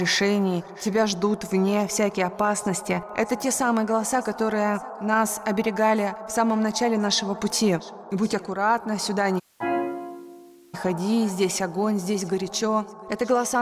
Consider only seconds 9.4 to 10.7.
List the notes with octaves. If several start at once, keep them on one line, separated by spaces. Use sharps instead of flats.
C#4 F4 F5 G#5 B5